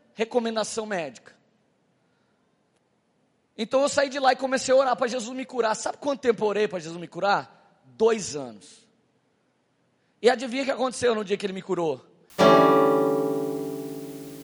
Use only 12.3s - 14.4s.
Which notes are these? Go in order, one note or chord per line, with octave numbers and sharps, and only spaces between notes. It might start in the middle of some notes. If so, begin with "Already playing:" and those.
D3 E3 G3 A3 C#4